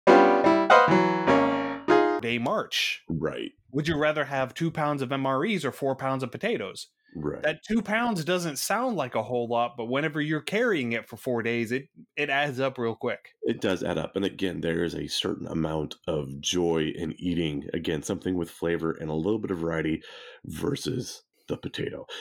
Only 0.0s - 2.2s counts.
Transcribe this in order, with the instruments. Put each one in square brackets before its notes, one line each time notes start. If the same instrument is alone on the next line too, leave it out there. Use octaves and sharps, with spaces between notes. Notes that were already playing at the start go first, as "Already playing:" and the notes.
[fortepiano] G3 B3 C#4 D4 F4 G4
G3 E4
B4 C5 D#5 F5 F#5
E3 F#3
G#1 A#3 C#4
D#4 F4 G#4